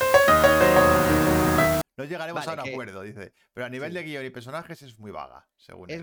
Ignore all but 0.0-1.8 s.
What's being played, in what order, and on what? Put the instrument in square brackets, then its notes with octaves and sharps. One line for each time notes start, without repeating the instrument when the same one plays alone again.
[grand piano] C5
C#5
D#2 D#5
D#3 C#5
F#3 C5
E1 C#5
D#2
D#3
F#3
E1
D#3 E5